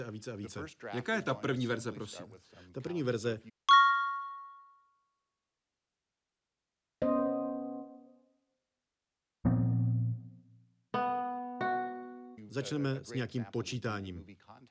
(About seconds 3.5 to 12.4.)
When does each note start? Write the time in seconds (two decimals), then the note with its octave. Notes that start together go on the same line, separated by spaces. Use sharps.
3.69 C#6 F6 A#6
7.02 B3 C#4 C5 D#5
9.45 A#2 F3 B3 C4
10.94 B3
11.61 F#4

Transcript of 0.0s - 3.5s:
a více a více. Jaká je ta první verze, prosím? Ta první verze,